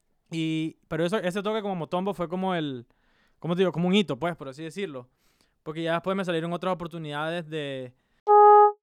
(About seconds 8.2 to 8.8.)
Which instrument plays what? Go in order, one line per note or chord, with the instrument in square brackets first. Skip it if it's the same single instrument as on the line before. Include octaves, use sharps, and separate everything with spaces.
[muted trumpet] G#4